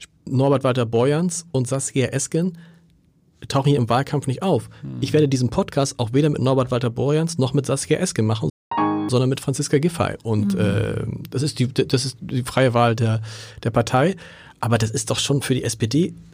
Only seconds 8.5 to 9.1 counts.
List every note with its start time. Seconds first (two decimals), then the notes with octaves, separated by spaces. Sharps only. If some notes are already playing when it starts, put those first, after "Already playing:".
8.71 A#5
8.77 G#2 D#3 G#3 D#4 G#5 C#6